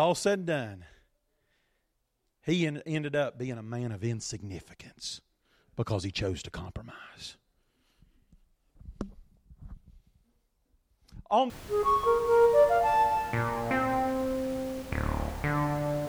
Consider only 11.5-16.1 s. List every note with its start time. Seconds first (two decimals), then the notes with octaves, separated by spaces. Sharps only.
11.70 G#4
11.85 C#6
12.05 A#4
12.26 A#4
12.53 D5
12.69 F5
12.83 A5
13.33 A#2
13.71 C4
14.92 D1
15.44 D3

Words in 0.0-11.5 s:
all said and done, he ended up being a man of insignificance because he chose to compromise. On